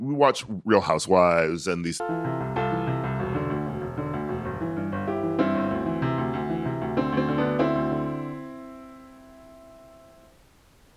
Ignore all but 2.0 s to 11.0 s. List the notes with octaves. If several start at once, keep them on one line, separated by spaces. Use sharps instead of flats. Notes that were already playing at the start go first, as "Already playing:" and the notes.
Already playing: F4 A4
E3
C3
C2
C2 F4 A4
E3
C3
C2
E1
D3
D2
E1
E1
D3
D2
E1
G1
E3
G2
G1
G1 E4 G4
E3
G2 C4 E4
G1
D2
E3
C3
D2
D2
E3
C3
D2
D3 C4
D2 C4
D3
B3 D4
D2
D3 C4 E4
D2
D3